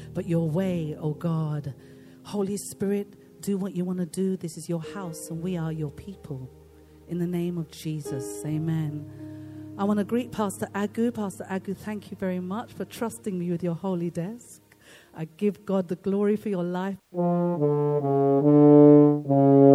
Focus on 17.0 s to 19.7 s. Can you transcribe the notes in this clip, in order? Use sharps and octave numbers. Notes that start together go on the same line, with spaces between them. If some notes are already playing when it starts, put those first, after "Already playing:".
F3
D3
C#3
D3
C#3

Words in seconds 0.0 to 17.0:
but your way, O God. Holy Spirit, do what you want to do. This is your house, and we are your people. In the name of Jesus, amen. I want to greet Pastor Agu. Pastor Agu, thank you very much for trusting me with your holy desk. I give God the glory for your life.